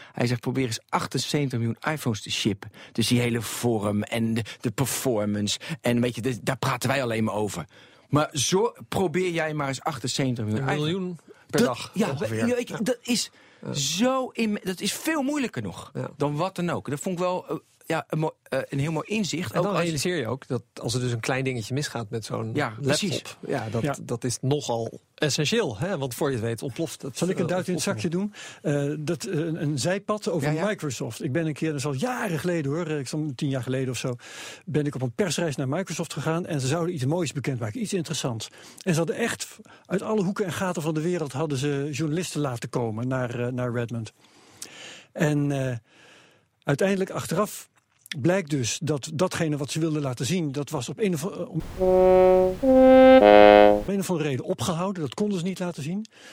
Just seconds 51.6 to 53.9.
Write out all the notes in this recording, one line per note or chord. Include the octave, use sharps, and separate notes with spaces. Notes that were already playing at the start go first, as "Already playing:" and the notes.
F#3
C4
G#2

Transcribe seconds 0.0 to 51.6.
Hij zegt, probeer eens 78 miljoen iPhones te shippen. Dus die hele vorm en de, de performance. En weet je, de- daar praten wij alleen maar over. Maar zo probeer jij maar eens 78 miljoen Een iPhones. miljoen per Dat- dag Ja, ik- dat is zo in, dat is veel moeilijker nog Ja. dan wat dan ook. Dat vond ik wel eh, ja, een, mooi- eh, een heel mooi inzicht. En dan realiseer je ook dat als er dus een klein dingetje misgaat met zo'n Ja, laptop, precies. ja, dat, Ja. dat is nogal essentieel. Hè? Want voor je het weet ontploft het. Zal ik een duit in het zakje doen? Eh, dat, eh, een, zijpad over Ja, ja. Microsoft. Ik ben een keer, dat is al jaren geleden hoor, ik stond tien jaar geleden of zo, ben ik op een persreis naar Microsoft gegaan en ze zouden iets moois bekendmaken, iets interessants. En ze hadden echt uit alle hoeken en gaten van de wereld hadden ze journalisten laten komen naar, naar Redmond. En eh, uiteindelijk achteraf blijkt dus dat datgene wat ze wilden laten zien, dat was op een of, om